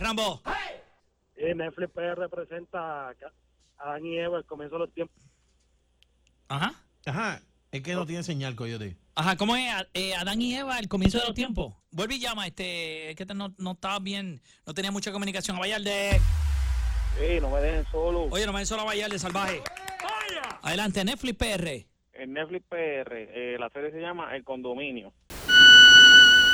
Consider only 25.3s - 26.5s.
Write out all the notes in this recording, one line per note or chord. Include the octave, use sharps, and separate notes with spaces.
F#6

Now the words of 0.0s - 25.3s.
Rambo. Y Netflix PR presenta a Adán y Eva, el comienzo de los tiempos. Ajá. Ajá. Es que no tiene señal, coyote. Ajá, ¿cómo es? Eh, Adán y Eva, el comienzo de los tiempos. Vuelve y llama, este, es que te- no, no estaba bien, no tenía mucha comunicación. A Vallarde. Sí, no me dejen solo. Oye, no me solo a Vallarde, salvaje. Adelante, Netflix PR. En Netflix PR, eh, la serie se llama El Condominio.